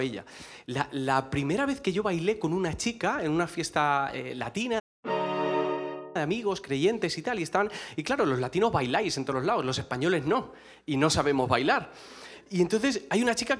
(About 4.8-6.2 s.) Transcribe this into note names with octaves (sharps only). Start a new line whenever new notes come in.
D3 F#3 D#5 A#5